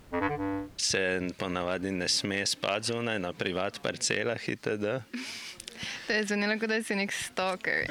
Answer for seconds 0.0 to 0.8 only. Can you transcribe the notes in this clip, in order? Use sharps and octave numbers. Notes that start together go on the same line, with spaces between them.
F2
G2
D3
G2